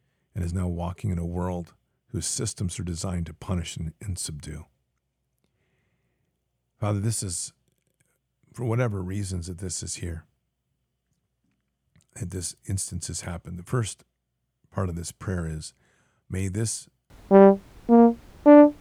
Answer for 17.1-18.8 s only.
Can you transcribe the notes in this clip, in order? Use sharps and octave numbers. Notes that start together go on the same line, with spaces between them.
G3
A#3
D4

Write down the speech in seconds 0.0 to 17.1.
and is now walking in a world whose systems are designed to punish and, and subdue. Father, this is for whatever reasons that this is here, that this instance has happened. The first part of this prayer is may this